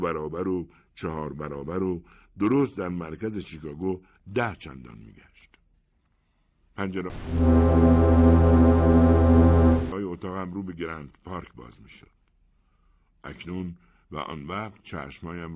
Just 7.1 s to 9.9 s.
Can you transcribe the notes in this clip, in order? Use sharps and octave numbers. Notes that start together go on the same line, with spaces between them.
E2 C3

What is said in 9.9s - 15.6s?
های اتاقم رو به گرند پارک باز می شد. اکنون و آن وقت چشمایم